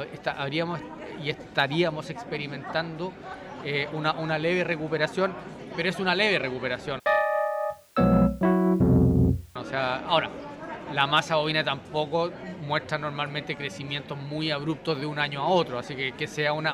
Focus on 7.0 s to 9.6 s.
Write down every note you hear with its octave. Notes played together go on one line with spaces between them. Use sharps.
D5 D#5 G#5 D#6
B1 F3 G#3 B3 C#5 E6
F#3 E4 F#4
C2 F2 B2